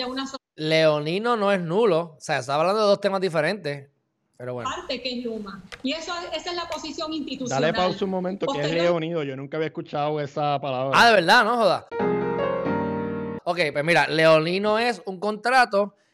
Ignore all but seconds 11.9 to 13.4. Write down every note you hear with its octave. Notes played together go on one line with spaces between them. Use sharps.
A#4
C2 C3 F3 G#3 G#4
A#4
C#5
C5
G2 D#3 A#3 C#4 A#4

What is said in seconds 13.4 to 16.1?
Ok, pues mira, leonino es un contrato